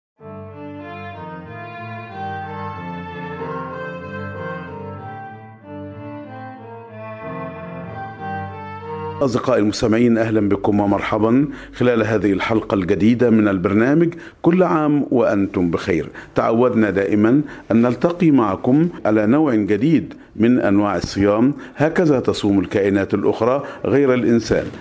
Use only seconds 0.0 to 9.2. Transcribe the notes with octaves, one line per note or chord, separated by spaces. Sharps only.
G2 D3 A3
G2 D3 D4
G2 D3 F4
F2 D#3 D#4
A2 F4
A2
G2 D#3 G4
G2 D#3 A4
F2 D3
F2 D3
F2 C3 D#3 A#4
F2 D3 C5
G2 D3 C5
F2 C3 D#3 C5
G2 D3 A#4
A2 G4
A2
G2 D3 D4
A2 D4
A2 C4
A2 A#3
A2 A3
F2 C3 D#3
F2 C3 D#3
A2 G4
G2 D#3 G4
G2 D3 A4
G2 D#3 A#4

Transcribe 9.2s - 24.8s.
أصدقائي المستمعين أهلا بكم ومرحبا خلال هذه الحلقة الجديدة من البرنامج كل عام وأنتم بخير. تعودنا دائما أن نلتقي معكم على نوع جديد من أنواع الصيام. هكذا تصوم الكائنات الأخرى غير الإنسان.